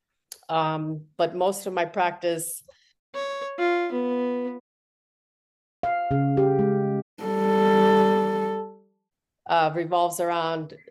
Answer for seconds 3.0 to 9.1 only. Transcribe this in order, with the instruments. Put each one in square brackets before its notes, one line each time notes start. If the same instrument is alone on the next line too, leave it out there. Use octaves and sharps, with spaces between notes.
[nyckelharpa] C#5
F4
B3
[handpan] F5
C#3
G4
G#3
[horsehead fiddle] G3 A4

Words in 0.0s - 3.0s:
Um, but most of my practice